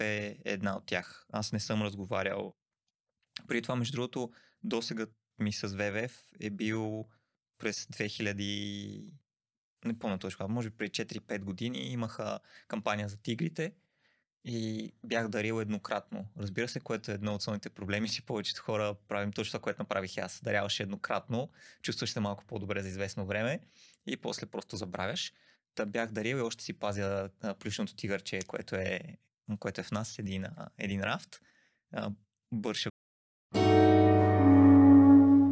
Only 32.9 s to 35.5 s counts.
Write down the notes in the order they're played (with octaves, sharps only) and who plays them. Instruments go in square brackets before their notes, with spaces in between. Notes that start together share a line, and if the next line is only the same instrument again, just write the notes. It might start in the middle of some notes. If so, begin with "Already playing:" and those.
[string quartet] G2 [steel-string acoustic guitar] A3 D#4 F#4
[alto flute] C#4